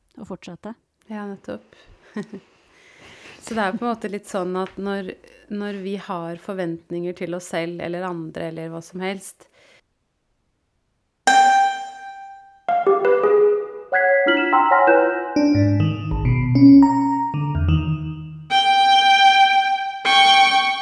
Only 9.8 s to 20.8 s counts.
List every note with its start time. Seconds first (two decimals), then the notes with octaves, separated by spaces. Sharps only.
11.27 G5
12.69 F5
12.87 G4
13.05 B4
13.24 G#4
13.92 C#5 F#5 F#6 G#6 B6 C7
14.26 D4 E4 F4 F6 B6 F#7
14.37 E7
14.53 G5 A#5 C6 E6 B6
14.71 C#5 F#5 G#5 C6 F6 A#6
14.87 E4 F4 B4 F#6 G6 E7
15.36 D4
15.55 G#2
15.80 D#3
16.11 G#1
16.25 B2
16.55 C#4
16.83 A#5
17.34 D3
17.55 E2
17.68 D#3
18.51 G5
20.05 G5 C#6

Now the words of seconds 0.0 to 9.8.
og fortsatte. Ja, nettopp. Så det er på en måte litt sånn at når, når vi har forventninger til oss selv eller andre eller hva som helst,